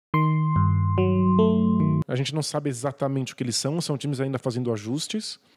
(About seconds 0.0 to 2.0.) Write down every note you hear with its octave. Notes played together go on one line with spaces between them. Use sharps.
D#3 C6
G2
F#3
A3
D#3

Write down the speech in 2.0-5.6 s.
A gente não sabe exatamente o que eles são, são times ainda fazendo ajustes.